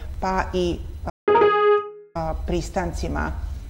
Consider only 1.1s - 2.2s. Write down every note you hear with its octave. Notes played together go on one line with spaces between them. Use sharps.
G#4
A#4
G#4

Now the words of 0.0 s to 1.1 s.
pa i